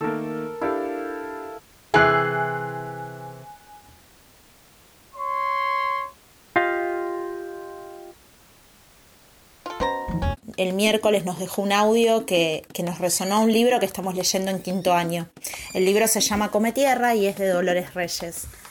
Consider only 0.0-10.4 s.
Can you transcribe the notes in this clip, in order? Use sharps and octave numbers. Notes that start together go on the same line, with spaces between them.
D#3 A3 A#3 A4 A#4
D4 E4 G4 A4 F5
C3 E3 G#4 G#5 F#6 C7
C#5 C6
F4 G4 D#5 F5
F4 A4
B2 C#4 C5 A#5
D#2 F3
E1 D2 C#4